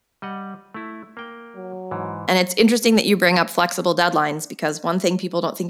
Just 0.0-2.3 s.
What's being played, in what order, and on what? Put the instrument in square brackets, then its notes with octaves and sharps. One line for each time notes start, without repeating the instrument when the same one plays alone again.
[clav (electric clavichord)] G3 D#5 F#5
A3 E4
A#3 G5
[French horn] F#3
[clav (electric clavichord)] G#2 E3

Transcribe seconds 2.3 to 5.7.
And it's interesting that you bring up flexible deadlines because one thing people don't think